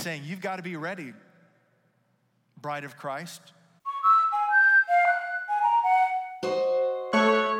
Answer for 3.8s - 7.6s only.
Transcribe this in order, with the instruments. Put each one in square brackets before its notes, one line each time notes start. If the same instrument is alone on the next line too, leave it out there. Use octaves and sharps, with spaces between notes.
[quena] C#6
E6
G#5
G6
F5
F#6
G#5
A#5
F#5
[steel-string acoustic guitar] F#4 C5 D#5
[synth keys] A3 C#6 F#6 [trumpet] C#5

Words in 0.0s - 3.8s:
saying, You've got to be ready, bride of Christ.